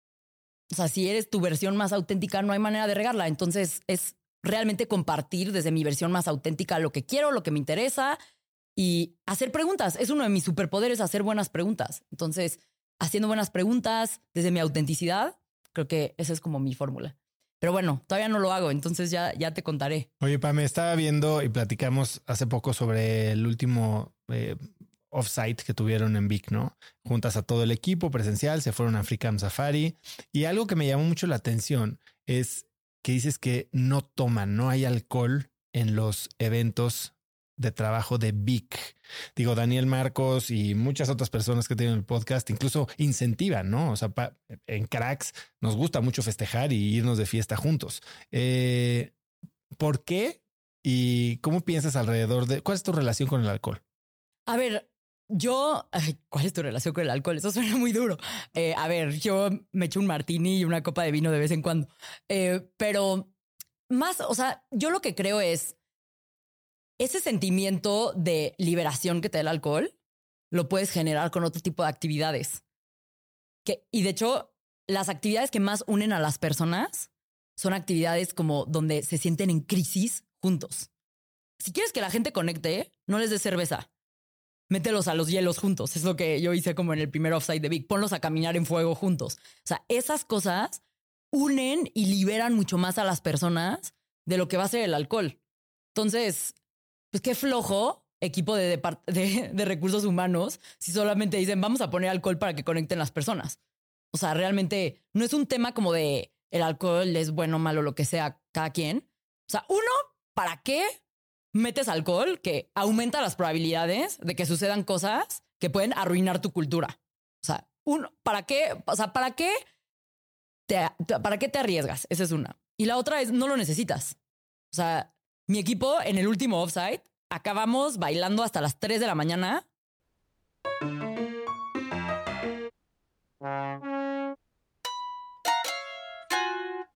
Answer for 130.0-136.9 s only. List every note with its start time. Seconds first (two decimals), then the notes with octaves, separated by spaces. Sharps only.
130.65 C#5
130.81 D3
131.01 A3
131.16 A#3
131.47 C#6
131.75 C4
131.91 F2
132.08 D#5
132.27 C2
132.43 A#3
133.42 C#3
133.83 C#4
134.85 B5
135.45 F5 F#5 A#5
135.64 C#5 E5 F5
136.30 F4 F#4 G#5